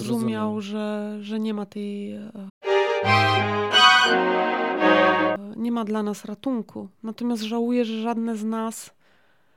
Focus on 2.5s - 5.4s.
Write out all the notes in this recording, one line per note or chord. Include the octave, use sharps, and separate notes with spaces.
G4 G#4 A#4 D5
G#2 G4 E5 G5 C6 D#6
G#3
F#5 B5 C#6 D#6 F#6 G6
F#3 A#3 C4 D#4
G#2 F#3 D#4 C#5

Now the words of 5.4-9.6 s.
nie ma dla nas ratunku. Natomiast żałuję, że żadne z nas,